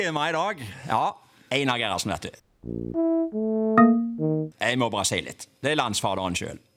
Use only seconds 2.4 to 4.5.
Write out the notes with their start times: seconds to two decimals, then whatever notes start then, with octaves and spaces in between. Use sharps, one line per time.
2.64 A#1
2.94 E4
3.34 A3
3.78 A#3 D#6 A#6
4.19 D#3